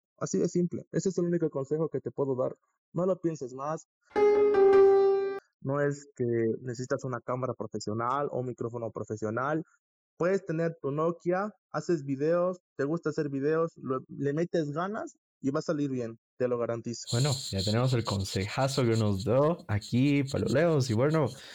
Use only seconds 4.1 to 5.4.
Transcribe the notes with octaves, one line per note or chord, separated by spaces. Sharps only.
G#4
G#4
G4
G4